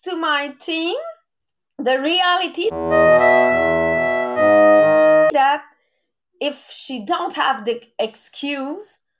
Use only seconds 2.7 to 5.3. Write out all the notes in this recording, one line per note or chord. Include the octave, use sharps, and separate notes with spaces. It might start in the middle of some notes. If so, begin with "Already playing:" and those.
Already playing: E2
D#5
B2
E5
E2
B2
G#2 D#5
D#3